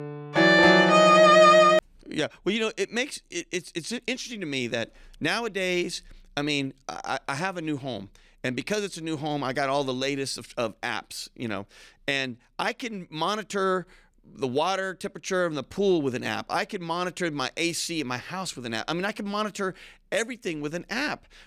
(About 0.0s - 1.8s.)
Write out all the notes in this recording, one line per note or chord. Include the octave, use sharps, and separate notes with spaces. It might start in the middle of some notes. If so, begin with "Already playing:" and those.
Already playing: D3
E3 F#3 D5
F3
E3 F#3
D#5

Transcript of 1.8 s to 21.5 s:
Yeah. Well, you know, it makes it, it's it's interesting to me that nowadays, I mean, I, I have a new home, and because it's a new home, I got all the latest of, of apps, you know, and I can monitor the water temperature in the pool with an app. I can monitor my AC in my house with an app. I mean, I can monitor everything with an app.